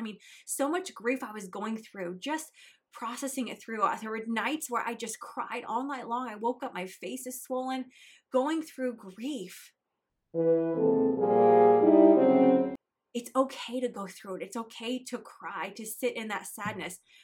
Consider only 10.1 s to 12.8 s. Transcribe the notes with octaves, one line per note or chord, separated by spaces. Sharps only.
E3 B4
D#2 C3 G#3 C4 A4
A#2 F3 G3 A#3 G#4
G3 D#4 E4
D2 C#3 F#3 C4 F#4 C5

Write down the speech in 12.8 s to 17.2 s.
It's okay to go through it. It's okay to cry, to sit in that sadness.